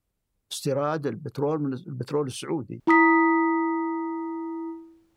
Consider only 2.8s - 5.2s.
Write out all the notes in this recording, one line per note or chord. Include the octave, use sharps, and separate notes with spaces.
E4 A#5 D#6 B6